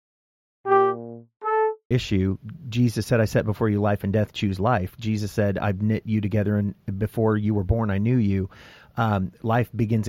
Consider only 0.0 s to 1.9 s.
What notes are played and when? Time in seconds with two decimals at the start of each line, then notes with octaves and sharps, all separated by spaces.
0.66 A#2 G4
1.43 A4